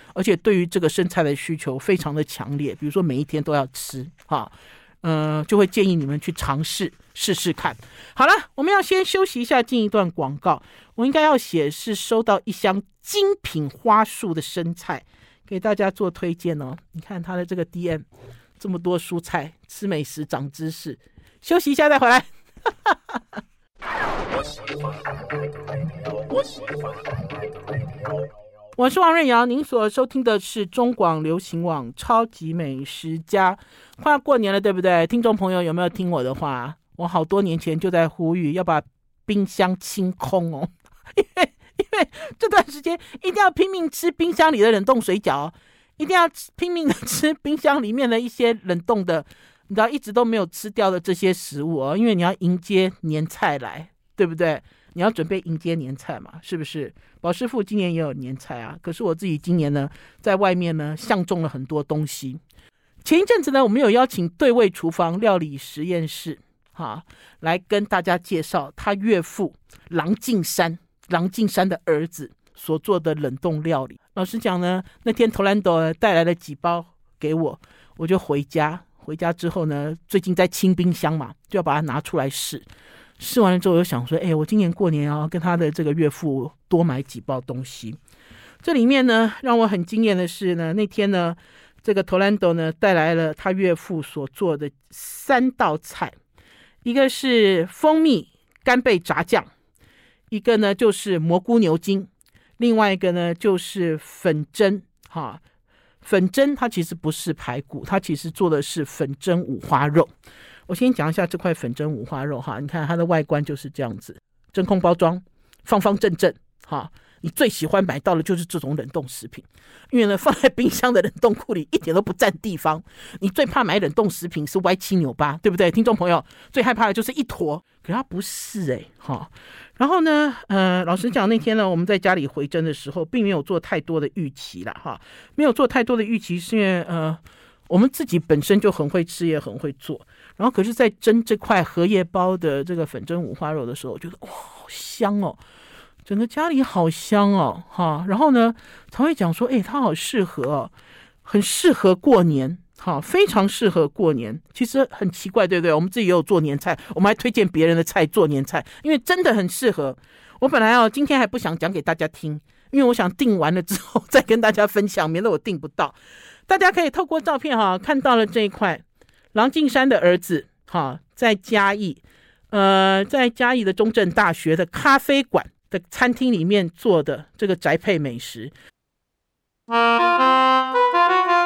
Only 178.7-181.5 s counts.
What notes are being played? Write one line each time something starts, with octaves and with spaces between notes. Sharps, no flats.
A#3
F4
C4
B4
F4
F#4
F4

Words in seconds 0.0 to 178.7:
而且对于这个生菜的需求非常的强烈，比如说每一天都要吃，哈，嗯，就会建议你们去尝试试试看。好了，我们要先休息一下，进一段广告。我应该要写是收到一箱精品花束的生菜，给大家做推荐哦。你看它的这个 DM，这么多蔬菜，吃美食长知识。休息一下再回来。我是王瑞瑶，您所收听的是中广流行网《超级美食家》。快要过年了，对不对？听众朋友有没有听我的话？我好多年前就在呼吁要把冰箱清空哦，因为因为这段时间一定要拼命吃冰箱里的冷冻水饺，一定要拼命的吃冰箱里面的一些冷冻的。你知道一直都没有吃掉的这些食物哦，因为你要迎接年菜来，对不对？你要准备迎接年菜嘛，是不是？宝师傅今年也有年菜啊，可是我自己今年呢，在外面呢，相中了很多东西。前一阵子呢，我们有邀请对味厨房料理实验室，哈，来跟大家介绍他岳父郎静山，郎静山的儿子所做的冷冻料理。老实讲呢，那天 Tolando 带来了几包 给我，我就回家。回家之后呢，最近在清冰箱嘛，就要把它拿出来试。试完了之后，我就想说，哎，我今年过年要跟他的这个岳父多买几包东西。这里面呢，让我很惊艳的是呢，那天呢，这个 Tolando 呢带来了他岳父所做的三道菜，一个是蜂蜜干贝炸酱，一个呢就是蘑菇牛筋，另外一个呢就是粉蒸哈。粉蒸它其实不是排骨，它其实做的是粉蒸五花肉。我先讲一下这块粉蒸五花肉哈，你看它的外观就是这样子，真空包装，方方正正哈。你最喜欢买到的就是这种冷冻食品，因为呢放在冰箱的冷冻库里一点都不占地方。你最怕买冷冻食品是歪七扭八，对不对？听众朋友最害怕的就是一坨，可它不是诶、哈。然后呢，呃，老实讲，那天呢我们在家里回蒸的时候，并没有做太多的预期啦。哈，没有做太多的预期，是因为呃我们自己本身就很会吃，也很会做。然后可是，在蒸这块荷叶包的这个粉蒸五花肉的时候，我觉得哇，好香哦。整个家里好香哦，哈，然后呢，才会讲说，哎，它好适合哦，很适合过年，哈，非常适合过年。其实很奇怪，对不对？我们自己也有做年菜，我们还推荐别人的菜做年菜，因为真的很适合。我本来哦，今天还不想讲给大家听，因为我想订完了之后再跟大家分享，免得我订不到。大家可以透过照片哈，看到了这一块，郎静山的儿子，哈，在嘉义，呃，在嘉义的中正大学的咖啡馆。的餐厅里面做的这个宅配美食，